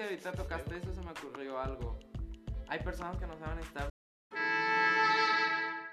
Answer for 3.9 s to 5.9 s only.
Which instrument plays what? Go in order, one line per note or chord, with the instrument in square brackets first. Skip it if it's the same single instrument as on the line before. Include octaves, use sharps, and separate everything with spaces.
[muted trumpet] E4 [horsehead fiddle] A4